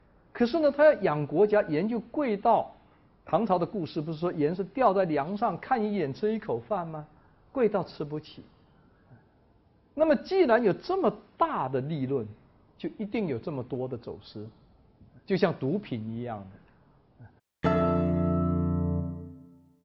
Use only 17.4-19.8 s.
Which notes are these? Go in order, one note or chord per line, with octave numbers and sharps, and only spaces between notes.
F2 D3 A4 E5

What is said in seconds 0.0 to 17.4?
可是呢，他要养国家，盐就贵到唐朝的故事不是说盐是掉在梁上，看一眼吃一口饭吗？贵到吃不起。那么既然有这么大的利润，就一定有这么多的走私，就像毒品一样的。